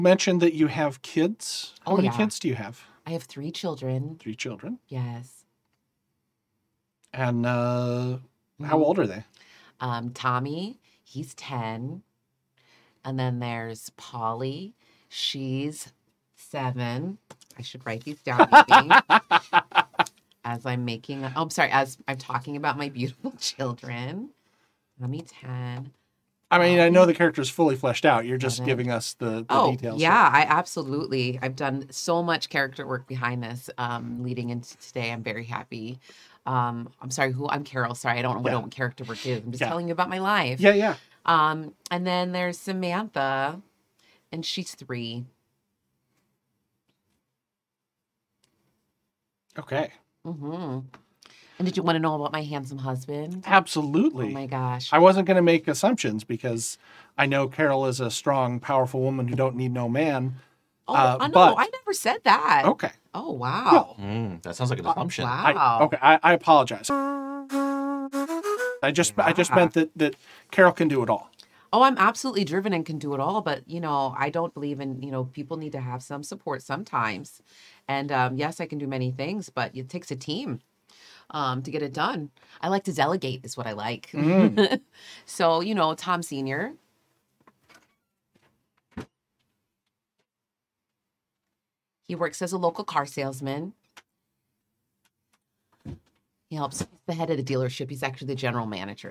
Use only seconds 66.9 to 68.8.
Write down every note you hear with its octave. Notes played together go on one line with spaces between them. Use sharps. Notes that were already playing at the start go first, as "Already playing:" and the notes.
Already playing: C#4
C#4
C#4
E4
G#4
B4